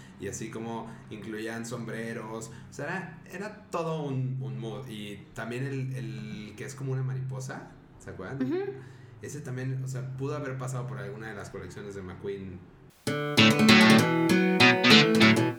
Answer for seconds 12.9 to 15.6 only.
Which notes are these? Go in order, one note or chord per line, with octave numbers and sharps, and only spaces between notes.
D3
A2 D3
B3
A3
A2 D3 F#3
B2
D3
B2 E3
F#3 B3
B2 F#3 B3
B2
D3 E3 A3
E3
A2 D3 F#3
B2 E3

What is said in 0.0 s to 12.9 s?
y así como incluían sombreros, o sea, era, era todo un, un mood y también el, el que es como una mariposa, ¿se acuerdan? Ese también, o sea, pudo haber pasado por alguna de las colecciones de McQueen